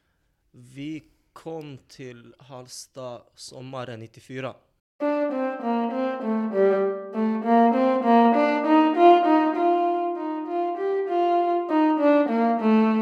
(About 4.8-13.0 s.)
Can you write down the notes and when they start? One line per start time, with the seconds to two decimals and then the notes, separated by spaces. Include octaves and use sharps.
5.01 D4
5.32 C4
5.63 A#3
5.92 C4
6.23 A3
6.54 G3
7.14 A3
7.45 A#3
7.75 C4
8.04 A#3
8.35 D4
8.66 D#4
8.96 F4
9.26 D#4
9.56 F4
10.17 D#4
10.48 F4
10.78 G4
11.08 F4
11.70 D#4
12.00 D4
12.29 A#3
12.61 A3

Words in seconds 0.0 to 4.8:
Vi kom till Halsta sommaren 94